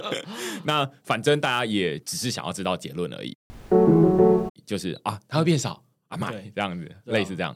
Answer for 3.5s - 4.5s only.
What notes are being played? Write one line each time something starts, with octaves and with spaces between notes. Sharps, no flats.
F#3 A3
E3 G#3
F#3
F#3 A3